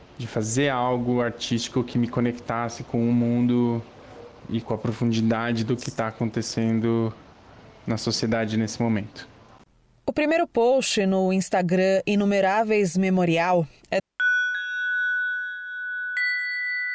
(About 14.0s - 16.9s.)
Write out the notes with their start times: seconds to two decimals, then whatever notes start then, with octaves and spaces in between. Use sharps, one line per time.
14.20 F#6
14.55 G#6
16.17 B6